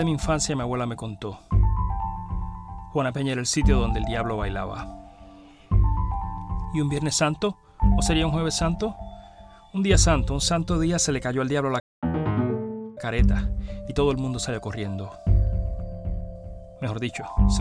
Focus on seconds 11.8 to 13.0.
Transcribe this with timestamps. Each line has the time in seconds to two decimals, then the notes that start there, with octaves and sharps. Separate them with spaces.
12.03 E2
12.14 D#3
12.26 G#2
12.37 B2
12.49 A3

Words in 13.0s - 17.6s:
careta y todo el mundo salió corriendo. Mejor dicho, se